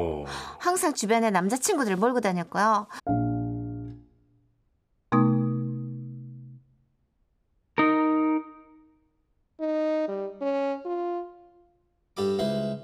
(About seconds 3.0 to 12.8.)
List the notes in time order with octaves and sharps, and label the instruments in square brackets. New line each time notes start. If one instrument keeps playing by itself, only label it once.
[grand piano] A#1 F5
[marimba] C3 A3 B3 D#4 D#6
[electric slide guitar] D#4 A#4
[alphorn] D#4
G3
C#4
F4
[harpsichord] G2 G4 A4 B5 D6
C#2 E4 B4 C5 C6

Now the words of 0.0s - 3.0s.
오. 항상 주변에 남자친구들 몰고 다녔고요.